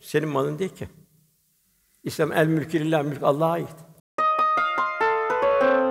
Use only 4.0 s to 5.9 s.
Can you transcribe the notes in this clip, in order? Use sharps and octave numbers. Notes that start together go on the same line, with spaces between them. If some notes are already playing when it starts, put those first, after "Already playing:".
D#5
D#6
F5
C6
A4
B4
C#5
C4